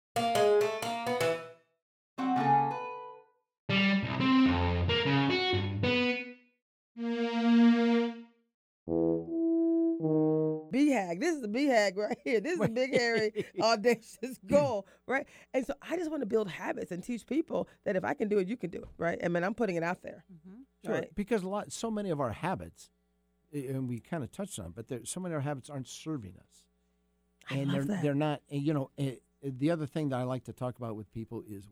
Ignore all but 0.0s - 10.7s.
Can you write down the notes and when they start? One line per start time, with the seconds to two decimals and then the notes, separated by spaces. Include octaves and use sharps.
0.16 A#3
0.35 G#3
0.61 A3
0.82 A#3
1.07 B3
1.21 E3
2.18 F#3 C4 F#4 F#5
2.36 C#3 A#3 G#4 A4
2.71 B4
3.70 G3
4.03 C2
4.20 C4
4.46 F2
4.89 A#3
5.06 C#3
5.30 F#4
5.54 G2
5.83 B3
6.95 A#3
8.87 E2
9.28 E4
10.01 D#3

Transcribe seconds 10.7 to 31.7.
BHAG. This is a BHAG right here. This is a big, hairy, audacious goal, right? And so I just want to build habits and teach people that if I can do it, you can do it, right? I mean, I'm putting it out there. Mm-hmm. Sure, Right. because a lot, so many of our habits, and we kind of touched on, it, but there, so many of our habits aren't serving us, I and they're that. they're not. You know, eh, the other thing that I like to talk about with people is